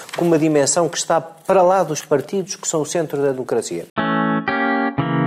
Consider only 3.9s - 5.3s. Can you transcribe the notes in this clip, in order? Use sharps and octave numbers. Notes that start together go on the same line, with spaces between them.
E3 A3 C#4
A#3 C#4 G4
C#3 E3 A#3